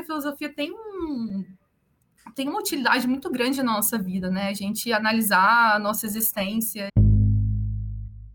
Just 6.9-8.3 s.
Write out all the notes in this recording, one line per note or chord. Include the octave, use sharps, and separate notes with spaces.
G#1